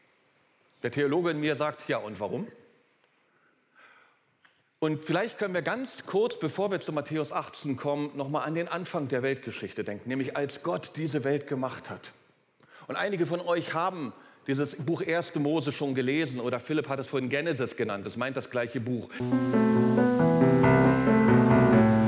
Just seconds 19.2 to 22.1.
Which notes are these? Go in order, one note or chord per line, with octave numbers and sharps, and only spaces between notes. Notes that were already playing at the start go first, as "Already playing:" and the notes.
Already playing: B2
C4
A3
B2
B3
E3
C3
C2
C4
A3
B2
C2
A2